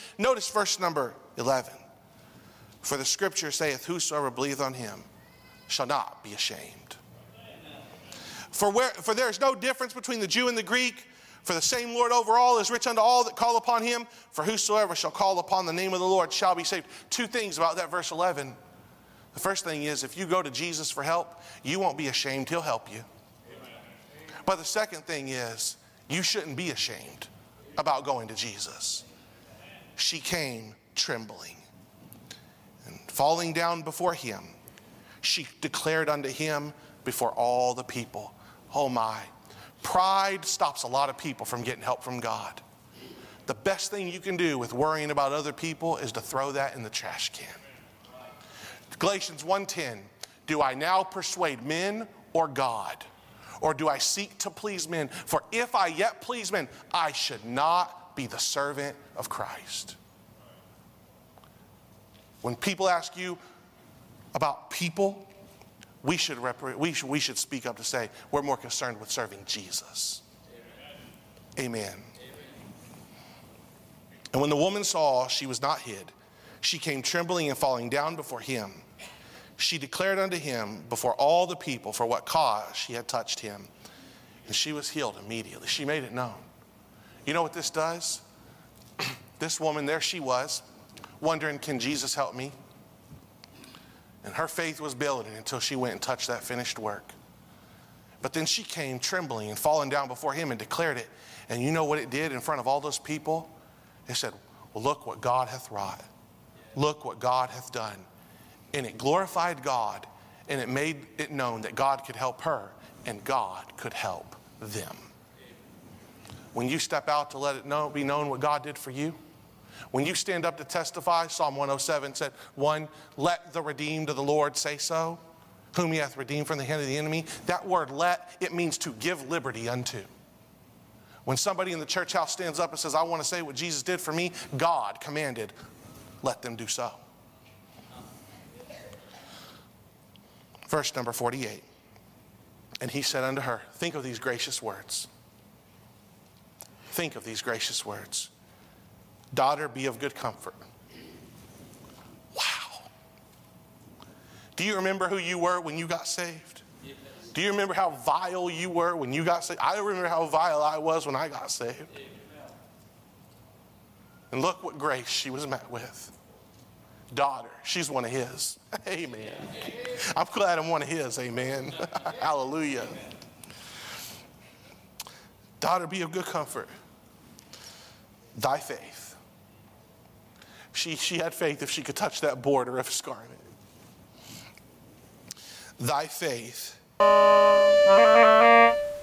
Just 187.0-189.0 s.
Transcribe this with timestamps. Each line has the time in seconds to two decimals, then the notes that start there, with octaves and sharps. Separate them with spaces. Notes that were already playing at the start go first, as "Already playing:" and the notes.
Already playing: G#3 D5
187.87 G3
187.98 A#3
188.05 A3
188.15 A#3
188.24 A3
188.41 A#3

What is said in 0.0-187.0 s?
Notice verse number 11. For the scripture saith, Whosoever believeth on him shall not be ashamed. For, where, for there is no difference between the Jew and the Greek, for the same Lord over all is rich unto all that call upon him. For whosoever shall call upon the name of the Lord shall be saved. Two things about that verse 11. The first thing is if you go to Jesus for help, you won't be ashamed, he'll help you. But the second thing is you shouldn't be ashamed about going to Jesus. She came trembling and falling down before him. She declared unto him before all the people, Oh my, pride stops a lot of people from getting help from God. The best thing you can do with worrying about other people is to throw that in the trash can. Galatians 1:10, do I now persuade men or God? Or do I seek to please men? For if I yet please men, I should not be the servant of Christ. When people ask you about people, we should, we should, we should speak up to say, we're more concerned with serving Jesus. Amen. Amen. And when the woman saw she was not hid, she came trembling and falling down before him she declared unto him before all the people for what cause she had touched him. And she was healed immediately. She made it known. You know what this does? this woman, there she was, wondering, can Jesus help me? And her faith was building until she went and touched that finished work. But then she came trembling and falling down before him and declared it. And you know what it did in front of all those people? It said, Well, look what God hath wrought. Look what God hath done and it glorified God and it made it known that God could help her and God could help them. When you step out to let it know, be known what God did for you, when you stand up to testify, Psalm 107 said, One, let the redeemed of the Lord say so, whom he hath redeemed from the hand of the enemy. That word let, it means to give liberty unto. When somebody in the church house stands up and says, I want to say what Jesus did for me, God commanded, let them do so. Verse number 48. And he said unto her, Think of these gracious words. Think of these gracious words. Daughter, be of good comfort. Wow. Do you remember who you were when you got saved? Do you remember how vile you were when you got saved? I remember how vile I was when I got saved. And look what grace she was met with. Daughter, she's one of his. Amen. I'm glad I'm one of his. Amen. Hallelujah. Daughter, be of good comfort. Thy faith. She, she had faith if she could touch that border of his garment. Thy faith